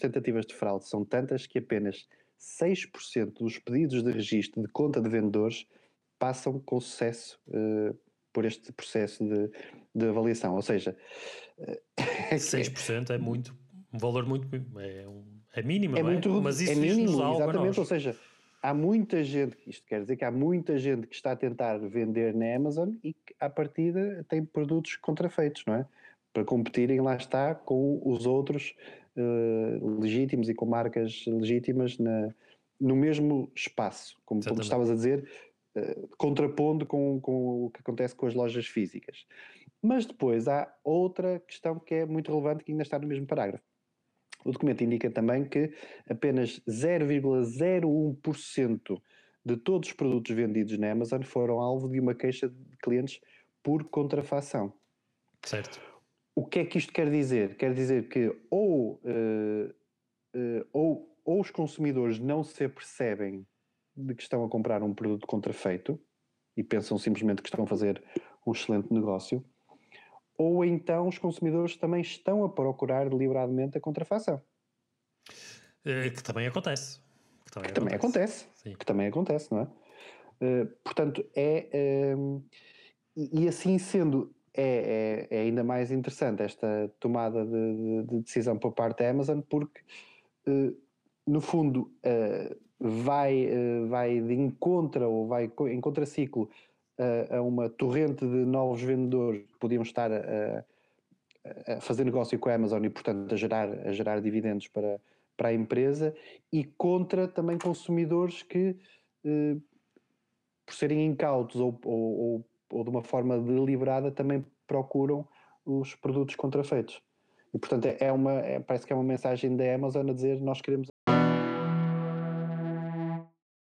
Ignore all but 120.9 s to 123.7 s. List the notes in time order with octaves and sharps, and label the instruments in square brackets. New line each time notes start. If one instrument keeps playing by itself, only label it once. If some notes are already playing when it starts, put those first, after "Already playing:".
[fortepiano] B2 B3 D4 [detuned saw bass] E3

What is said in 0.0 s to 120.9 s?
tentativas de fraude são tantas que apenas 6% dos pedidos de registro de conta de vendedores passam com sucesso uh, por este processo de, de avaliação. Ou seja, uh, eh, 6% é muito, um valor muito. é, um, é mínimo, é, é? Muito, mas isso é mínimo, exatamente. Ou seja, há muita gente, isto quer dizer que há muita gente que está a tentar vender na Amazon e que, à partida, tem produtos contrafeitos, não é? Para competirem, lá está, com os outros uh, legítimos e com marcas legítimas na, no mesmo espaço, como, como estavas a dizer, uh, contrapondo com, com o que acontece com as lojas físicas. Mas depois há outra questão que é muito relevante que ainda está no mesmo parágrafo o documento indica também que apenas 0,01% de todos os produtos vendidos na Amazon foram alvo de uma queixa de clientes por contrafação. Certo. O que é que isto quer dizer? Quer dizer que ou, uh, uh, ou, ou os consumidores não se apercebem de que estão a comprar um produto contrafeito e pensam simplesmente que estão a fazer um excelente negócio, ou então os consumidores também estão a procurar deliberadamente a contrafação. Eh, que também acontece. Que também, que também acontece. Que também acontece, não é? Uh, portanto, é. Uh, e assim sendo, é, é, é, ainda mais interessante esta tomada de, de, de, decisão por parte da Amazon, porque, uh, no fundo, vai, vai de encontro ou vai em contraciclo a, a uma torrente de novos vendedores que podiam estar a, a, fazer negócio com a Amazon e, portanto, a gerar, a gerar dividendos para, para a empresa e contra também consumidores que, eh, por serem incautos ou, ou, ou, de uma forma deliberada, também procuram os produtos contrafeitos. E, portanto, é, é uma, é, parece que é uma mensagem da Amazon a dizer nós queremos